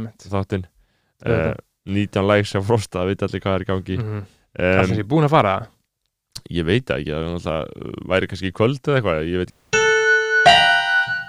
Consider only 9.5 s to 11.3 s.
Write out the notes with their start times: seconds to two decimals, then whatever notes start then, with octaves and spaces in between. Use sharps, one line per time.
9.73 A4 F#6
10.46 F5 G5 A#5 B5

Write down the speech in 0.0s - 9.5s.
þáttinn. Uh, Auðvitað. 19 likes á Frosta, það veit allir hvað er í gangi. Mhm. um, Kannski ég búin að fara? Ég veit það ekki, það er náttúrulega væri kannski í kvöld eða eitthvað, ég veit